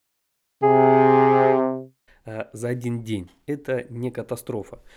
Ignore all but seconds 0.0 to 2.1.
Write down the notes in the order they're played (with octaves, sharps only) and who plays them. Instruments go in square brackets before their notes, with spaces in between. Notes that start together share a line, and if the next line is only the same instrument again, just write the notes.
[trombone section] C3 [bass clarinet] G#4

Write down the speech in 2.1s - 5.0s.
э, за один день– это не катастрофа.